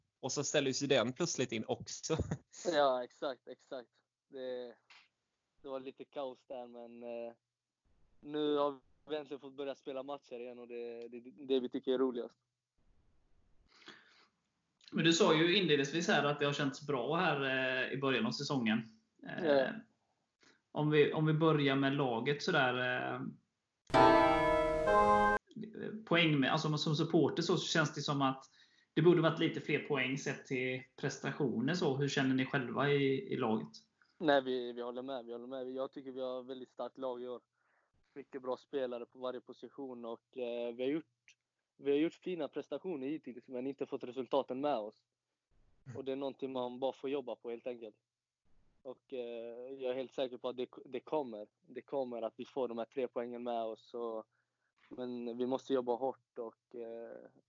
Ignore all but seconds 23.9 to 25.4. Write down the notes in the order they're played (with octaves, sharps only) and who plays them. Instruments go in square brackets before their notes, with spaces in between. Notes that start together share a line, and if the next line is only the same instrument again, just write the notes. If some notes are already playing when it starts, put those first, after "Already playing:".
[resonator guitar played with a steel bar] D#3 D#4 E4 [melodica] G4 A4
[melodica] E5
G#3 C5